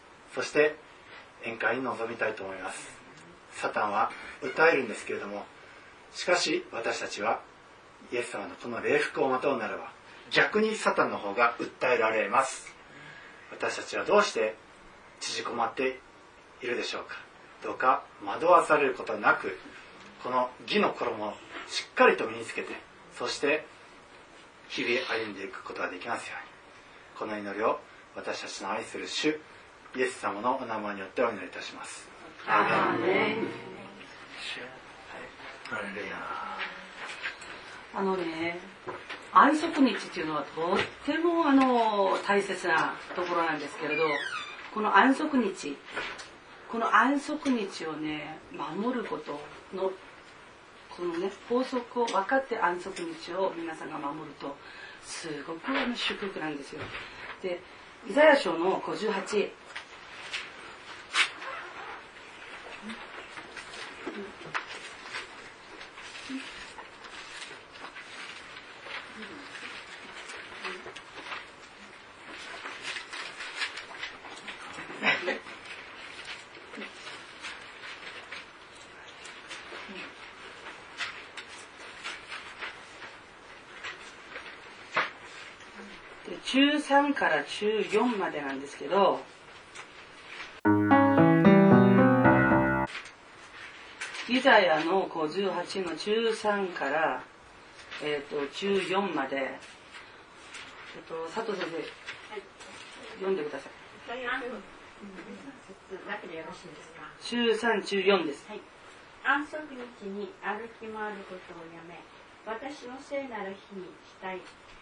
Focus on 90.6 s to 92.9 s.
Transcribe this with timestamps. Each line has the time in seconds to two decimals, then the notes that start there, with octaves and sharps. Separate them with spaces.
90.65 G#2
90.91 C#4
91.18 E3
91.45 G3
91.71 B2
91.98 C4
92.24 C2
92.51 C2